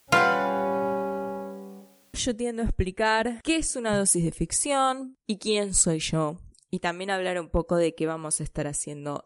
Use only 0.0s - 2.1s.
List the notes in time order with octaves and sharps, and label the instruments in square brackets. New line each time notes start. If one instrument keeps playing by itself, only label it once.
[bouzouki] G3 B4 F#5 [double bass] C#4 [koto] F4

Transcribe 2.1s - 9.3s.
yo tiendo a explicar qué es una dosis de ficción y quién soy yo. Y también hablar un poco de qué vamos a estar haciendo